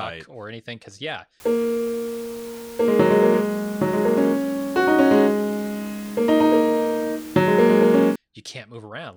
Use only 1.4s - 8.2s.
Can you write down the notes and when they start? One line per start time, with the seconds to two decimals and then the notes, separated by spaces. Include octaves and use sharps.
1.45 A#3
2.79 A#3
2.88 G#3
2.99 F#3
3.10 G#3
3.22 A#3
3.34 G#3
3.81 F#3
3.93 G#3
4.05 A#3
4.17 C#4
4.76 F#4
4.87 D#4
4.99 C#4
5.11 G#3
6.17 A#3
6.28 D#4
6.40 D#4
6.52 A#3
7.36 F#3
7.47 G#3
7.58 A#3
7.69 G#3
7.82 A#3
7.94 C#4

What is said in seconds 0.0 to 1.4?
tight. or anything. Because yeah,